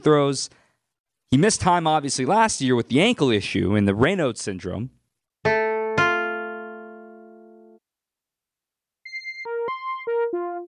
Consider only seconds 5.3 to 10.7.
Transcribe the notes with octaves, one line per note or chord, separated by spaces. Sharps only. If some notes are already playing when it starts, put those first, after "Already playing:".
A3
F4
C7
A#4
C6
A#4
F4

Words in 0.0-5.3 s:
throws, he missed time obviously last year with the ankle issue and the Raynaud syndrome,